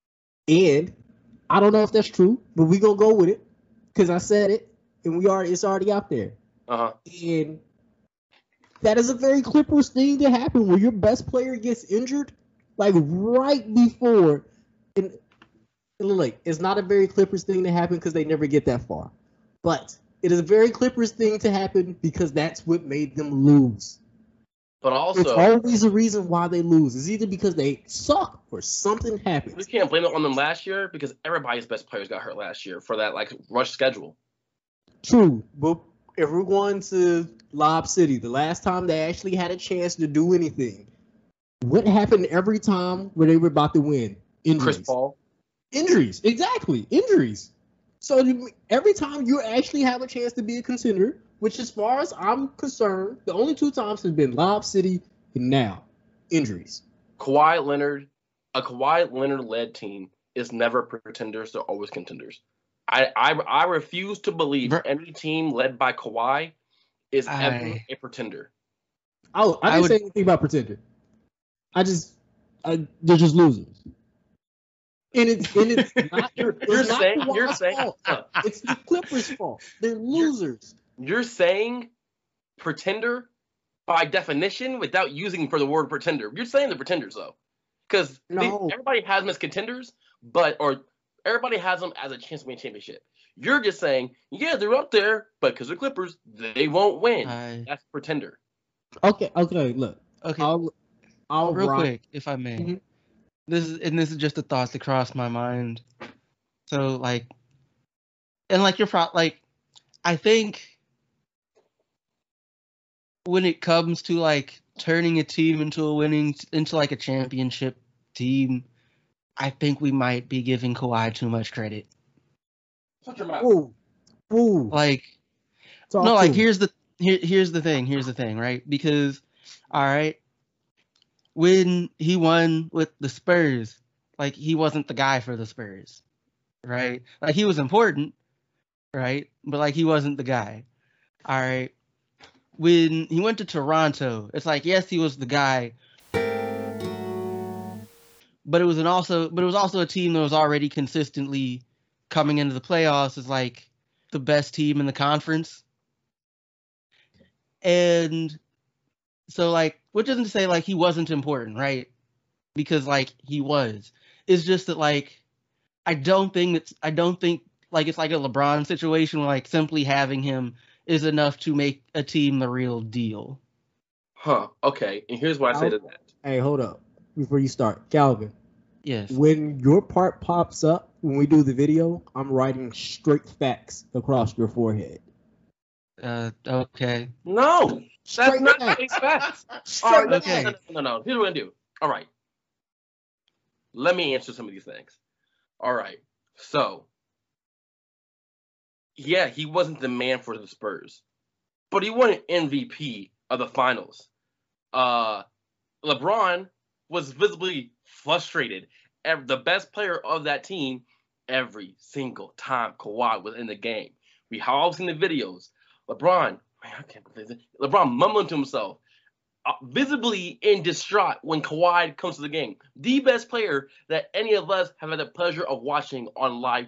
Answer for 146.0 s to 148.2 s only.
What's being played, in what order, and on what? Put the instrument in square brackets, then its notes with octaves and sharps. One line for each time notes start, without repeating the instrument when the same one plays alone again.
[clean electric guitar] G#2 A3 [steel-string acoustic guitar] C4 G4 [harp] A#4
[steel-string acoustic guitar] F#3 F#4